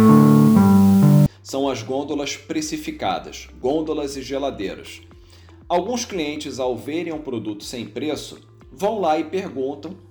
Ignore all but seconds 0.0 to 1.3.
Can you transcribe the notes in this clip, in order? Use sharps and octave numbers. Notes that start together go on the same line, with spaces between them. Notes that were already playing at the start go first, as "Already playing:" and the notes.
Already playing: A2 A3
D3
G2 G3
D3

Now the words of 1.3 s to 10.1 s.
são as gôndolas precificadas, gôndolas e geladeiras. Alguns clientes, ao verem um produto sem preço, vão lá e perguntam